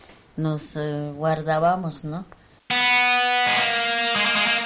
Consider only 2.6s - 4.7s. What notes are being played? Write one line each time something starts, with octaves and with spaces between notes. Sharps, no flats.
B3
G#3
A#3
G#3
A#3
G#3
A#3